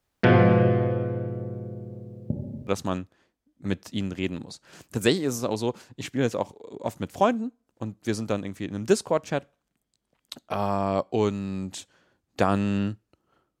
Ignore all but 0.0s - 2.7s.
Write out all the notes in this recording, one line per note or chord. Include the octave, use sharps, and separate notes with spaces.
G#2 B2 F3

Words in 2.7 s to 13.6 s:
dass man mit ihnen reden muss. Tatsächlich ist es auch so, ich spiele jetzt auch oft mit Freunden und wir sind dann irgendwie in einem Discord-Chat äh, und dann